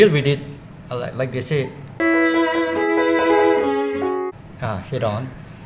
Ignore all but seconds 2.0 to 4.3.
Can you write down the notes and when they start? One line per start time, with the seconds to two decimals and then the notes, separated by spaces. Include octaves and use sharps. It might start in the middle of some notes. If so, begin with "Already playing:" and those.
Already playing: E4 C#5
2.13 B4
2.34 B4
2.55 B4
2.76 E4 G#4
2.97 B4
3.19 B4
3.30 G#4
3.39 B4
3.60 C#4 G#4
4.01 F#4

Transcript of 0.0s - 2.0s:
deal with it uh, like, like they say,